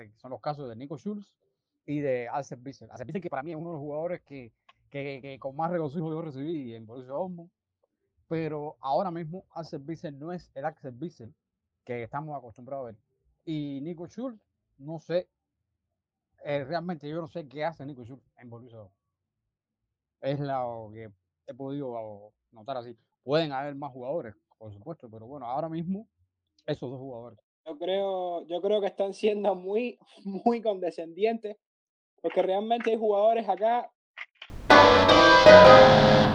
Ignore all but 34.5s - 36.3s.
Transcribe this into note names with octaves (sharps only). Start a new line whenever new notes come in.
F#2 A3 D4 B4
D#3 E3 C5 B5
F#2 B4 D#5
D2 G#2 C4 G#4